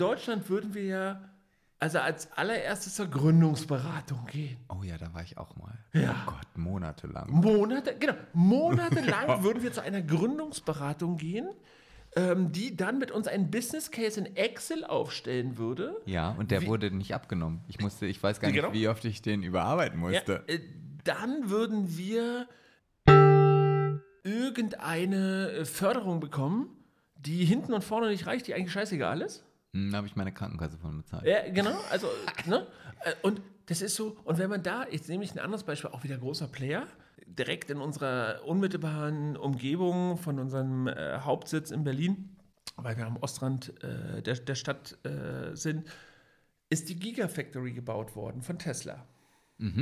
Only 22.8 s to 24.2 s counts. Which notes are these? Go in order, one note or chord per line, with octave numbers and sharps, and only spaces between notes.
D3 G4 E6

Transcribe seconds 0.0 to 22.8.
Deutschland würden wir ja also als allererstes zur Gründungsberatung gehen. Oh ja, da war ich auch mal. Ja. Oh Gott, monatelang. Monate, genau, monatelang würden wir zu einer Gründungsberatung gehen, ähm, die dann mit uns einen Business Case in Excel aufstellen würde. Ja, und der Wie- wurde nicht abgenommen. Ich musste, ich weiß gar nicht, genau? wie oft ich den überarbeiten Ja, musste. äh, dann würden wir